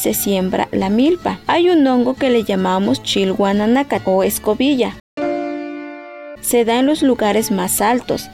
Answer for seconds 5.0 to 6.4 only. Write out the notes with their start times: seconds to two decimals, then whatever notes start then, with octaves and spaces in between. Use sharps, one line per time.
5.17 D4 F4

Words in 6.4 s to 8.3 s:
Se da en los lugares más altos.